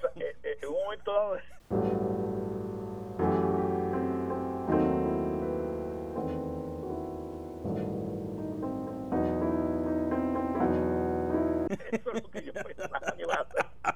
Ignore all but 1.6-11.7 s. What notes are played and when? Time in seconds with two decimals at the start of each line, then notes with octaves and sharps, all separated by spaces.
1.71 A1 G2 F#3 A3 G4
3.19 F#2 E3 A3 F#4
3.27 G4
3.35 F#4
3.43 G4
3.50 F#4
3.58 G4
3.66 F#4
3.93 C4
4.30 C4
4.67 D#2 D#3 F#3 A3 C4 D#4
4.86 D#4
5.05 E4
5.42 B4
6.16 E2 D#3 A3 C4
6.83 F#4
6.90 E4
7.64 A1 G2 D#3 F#3 A3
8.38 D#4
8.52 D#4
8.62 C4
8.87 C4
9.12 E2 B2 F#3 D#4
9.41 E4
9.49 D#4
9.86 D#4
10.11 C4
10.35 C4
10.55 E4
10.60 E2 B2 F#3 D#4
11.30 D#4
11.34 E4